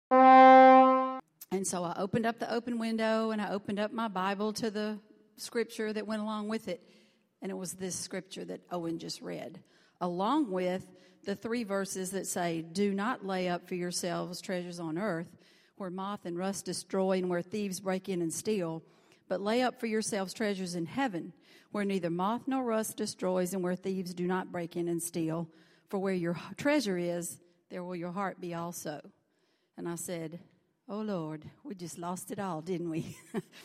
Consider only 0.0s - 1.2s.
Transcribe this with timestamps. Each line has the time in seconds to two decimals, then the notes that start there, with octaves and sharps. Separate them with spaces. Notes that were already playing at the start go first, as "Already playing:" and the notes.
0.12 C4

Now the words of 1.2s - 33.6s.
and so I opened up the open window and I opened up my Bible to the scripture that went along with it. And it was this scripture that Owen just read, along with the three verses that say, Do not lay up for yourselves treasures on earth, where moth and rust destroy and where thieves break in and steal, but lay up for yourselves treasures in heaven, where neither moth nor rust destroys and where thieves do not break in and steal. For where your treasure is, there will your heart be also. And I said, Oh Lord, we just lost it all, didn't we?